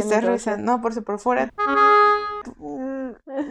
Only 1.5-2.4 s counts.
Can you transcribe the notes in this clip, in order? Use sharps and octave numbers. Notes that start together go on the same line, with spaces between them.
G#4
C#4
G#4